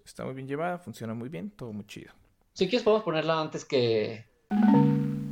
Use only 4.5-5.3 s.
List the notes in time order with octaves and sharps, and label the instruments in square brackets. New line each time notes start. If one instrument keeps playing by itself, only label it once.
[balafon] G#3
A#3
G#3
C#4
D3